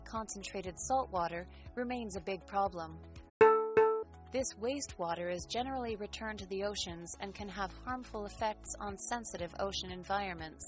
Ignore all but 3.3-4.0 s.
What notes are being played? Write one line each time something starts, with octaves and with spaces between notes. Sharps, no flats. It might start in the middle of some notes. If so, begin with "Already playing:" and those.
A4
A4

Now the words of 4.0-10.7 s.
This wastewater is generally returned to the oceans and can have harmful effects on sensitive ocean environments.